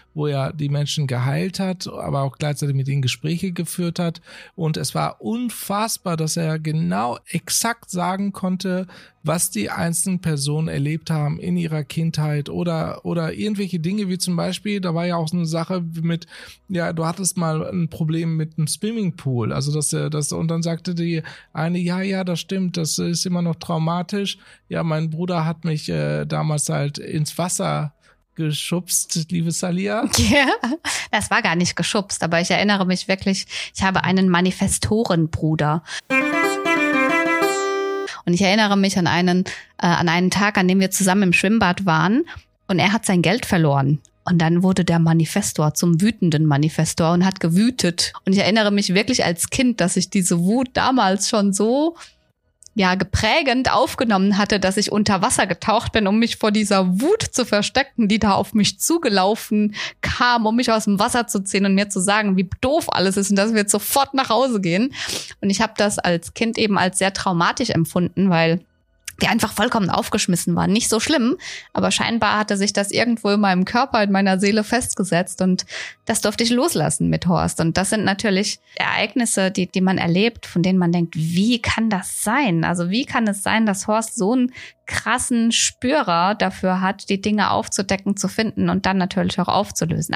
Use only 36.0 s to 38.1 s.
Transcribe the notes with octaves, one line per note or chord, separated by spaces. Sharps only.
C4
D4
E4
G4
E4
D4
C4
E4
E4
G4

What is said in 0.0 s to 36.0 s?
wo er die Menschen geheilt hat, aber auch gleichzeitig mit ihnen Gespräche geführt hat. Und es war unfassbar, dass er genau exakt sagen konnte, was die einzelnen Personen erlebt haben in ihrer Kindheit oder, oder irgendwelche Dinge, wie zum Beispiel, da war ja auch so eine Sache mit, ja, du hattest mal ein Problem mit einem Swimmingpool. Also, dass er das, und dann sagte die eine, ja, ja, das stimmt, das ist immer noch traumatisch. Ja, mein Bruder hat mich äh, damals halt ins Wasser geschubst, liebe Salia. Ja, das war gar nicht geschubst, aber ich erinnere mich wirklich, ich habe einen Manifestorenbruder